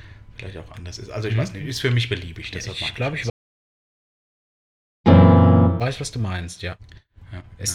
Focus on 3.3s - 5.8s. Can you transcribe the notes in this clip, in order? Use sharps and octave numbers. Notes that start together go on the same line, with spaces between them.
F#2 A#2 E3 C4 E4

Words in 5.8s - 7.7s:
weiß, was du meinst, ja. Ja, Es ja.